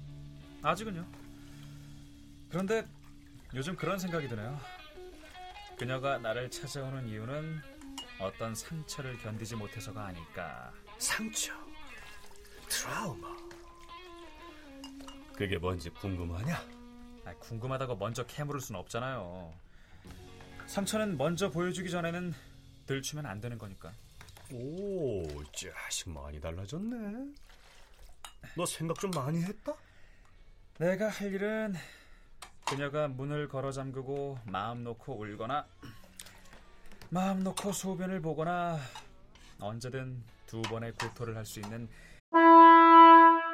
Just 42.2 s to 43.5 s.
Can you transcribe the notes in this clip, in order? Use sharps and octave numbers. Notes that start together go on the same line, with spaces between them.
E4